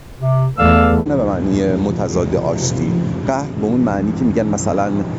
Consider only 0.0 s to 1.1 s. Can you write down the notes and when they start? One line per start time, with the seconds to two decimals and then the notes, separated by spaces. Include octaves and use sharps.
0.20 C3
0.58 E2 A3 B3 D5 F5 E6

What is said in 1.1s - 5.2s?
نه به معنی متضاد آشتی. قهر به اون معنی که میگن مثلا